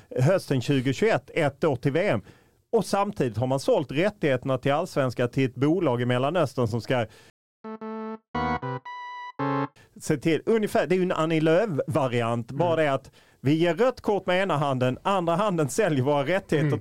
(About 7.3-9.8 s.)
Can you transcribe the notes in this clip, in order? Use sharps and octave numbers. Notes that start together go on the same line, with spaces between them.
A3
A3
D#2 A#3 B3 F#5 B5 C#6
C3 B4
B5
C#3 C#4 A4 C5